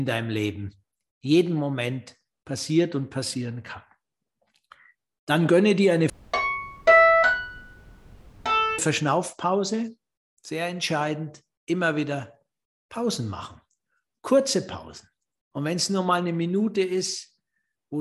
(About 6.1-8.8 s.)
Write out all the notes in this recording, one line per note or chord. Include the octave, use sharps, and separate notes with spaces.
C#6
E5
F#6
A4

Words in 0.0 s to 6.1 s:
deinem Leben jeden Moment passiert und passieren kann. Dann gönne dir eine